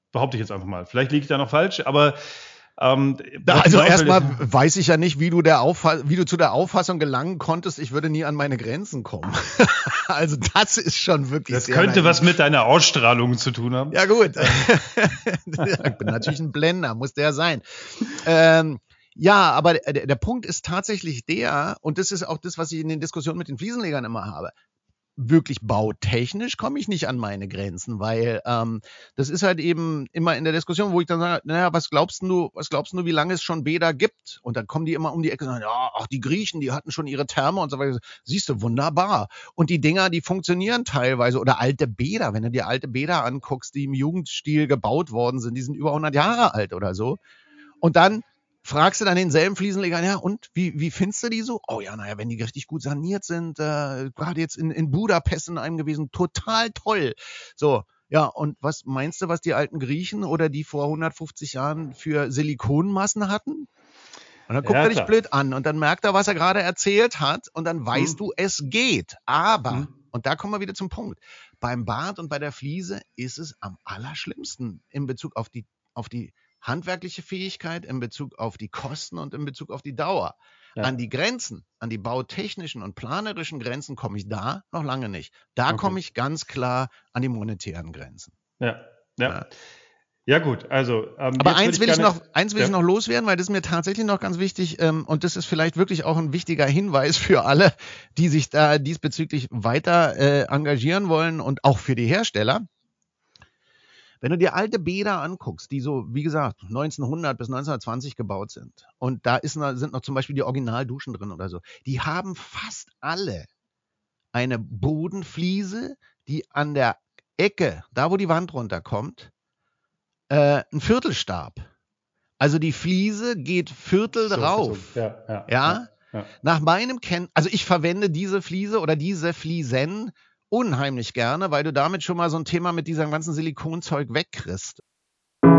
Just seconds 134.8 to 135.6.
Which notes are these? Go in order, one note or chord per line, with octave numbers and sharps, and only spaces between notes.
C#3 E3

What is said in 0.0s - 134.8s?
behaupte ich jetzt einfach mal. Vielleicht liege ich da noch falsch, aber ähm, also erstmal weiß ich ja nicht, wie du, der wie du zu der Auffassung gelangen konntest, ich würde nie an meine Grenzen kommen. also das ist schon wirklich. Das könnte naiv. was mit deiner Ausstrahlung zu tun haben. Ja gut. ich bin natürlich ein Blender, muss der sein. Ähm, ja, aber der, der Punkt ist tatsächlich der, und das ist auch das, was ich in den Diskussionen mit den Fliesenlegern immer habe wirklich bautechnisch komme ich nicht an meine Grenzen, weil ähm, das ist halt eben immer in der Diskussion, wo ich dann sage, naja, was glaubst du, was glaubst du, wie lange es schon Bäder gibt? Und dann kommen die immer um die Ecke und sagen, ja, ach, die Griechen, die hatten schon ihre Therme und so weiter. Siehst du, wunderbar. Und die Dinger, die funktionieren teilweise. Oder alte Bäder, wenn du dir alte Bäder anguckst, die im Jugendstil gebaut worden sind, die sind über 100 Jahre alt oder so. Und dann fragst du dann denselben Fliesenleger, ja, und wie, wie findest du die so? Oh ja, naja, wenn die richtig gut saniert sind, äh, gerade jetzt in, in Budapest in einem gewesen, total toll. So, ja, und was meinst du, was die alten Griechen oder die vor 150 Jahren für Silikonmassen hatten? Und dann guckt ja, er dich blöd an und dann merkt er, was er gerade erzählt hat und dann weißt hm. du, es geht. Aber, hm. und da kommen wir wieder zum Punkt, beim Bad und bei der Fliese ist es am allerschlimmsten in Bezug auf die, auf die handwerkliche Fähigkeit in Bezug auf die Kosten und in Bezug auf die Dauer. Ja. An die Grenzen, an die bautechnischen und planerischen Grenzen komme ich da noch lange nicht. Da okay. komme ich ganz klar an die monetären Grenzen. Ja, ja. ja. Ja gut, also. Ähm, Aber eins will ich, noch, eins will ja. ich noch loswerden, weil das ist mir tatsächlich noch ganz wichtig ähm, und das ist vielleicht wirklich auch ein wichtiger Hinweis für alle, die sich da diesbezüglich weiter äh, engagieren wollen und auch für die Hersteller. Wenn du dir alte Bäder anguckst, die so, wie gesagt, 1900 bis 1920 gebaut sind, und da ist, sind noch zum Beispiel die Originalduschen drin oder so, die haben fast alle eine Bodenfliese, die an der Ecke, da wo die Wand runterkommt, äh, ein Viertelstab. Also die Fliese geht Viertel so, drauf. Ja, ja, ja? ja, Nach meinem Kennen, also ich verwende diese Fliese oder diese Fliesen unheimlich gerne, weil du damit schon mal so ein Thema mit diesem ganzen Silikonzeug wegkriegst